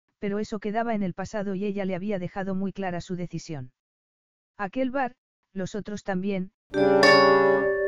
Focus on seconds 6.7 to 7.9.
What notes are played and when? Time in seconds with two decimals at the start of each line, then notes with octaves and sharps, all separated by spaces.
6.74 C#3 G3 D4 G4 D5
7.03 C#5 A6